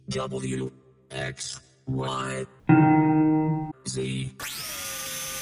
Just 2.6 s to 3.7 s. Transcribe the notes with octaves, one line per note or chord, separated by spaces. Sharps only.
D#3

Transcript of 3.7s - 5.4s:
Z.